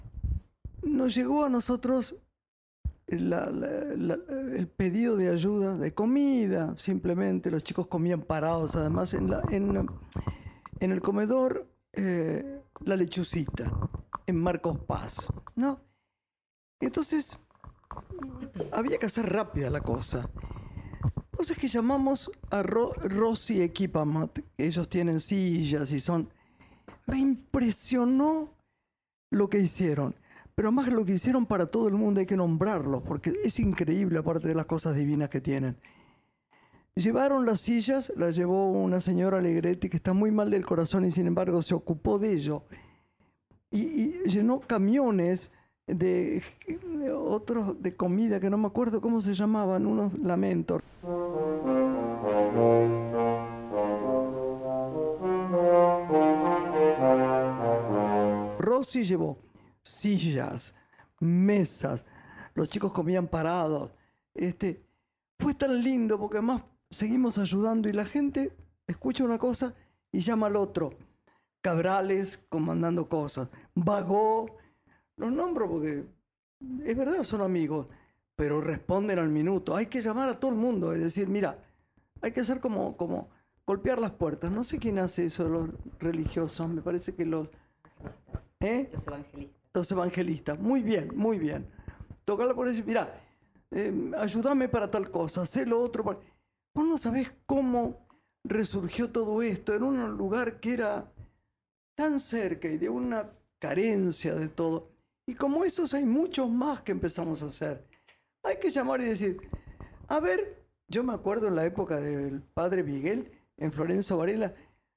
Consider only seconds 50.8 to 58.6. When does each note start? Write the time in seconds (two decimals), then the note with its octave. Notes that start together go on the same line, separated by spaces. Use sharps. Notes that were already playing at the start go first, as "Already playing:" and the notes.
51.04 F3
51.33 D#3
51.63 C3
51.93 A#2
52.22 G#2
52.52 A#2
53.12 A#2
53.71 G#2
54.01 C3
54.31 C3
54.61 C3
54.91 D#3
55.20 F#3
55.50 F3
56.09 D#3
56.39 F3
56.70 D#3
56.98 C3
57.58 A#2
57.88 G#2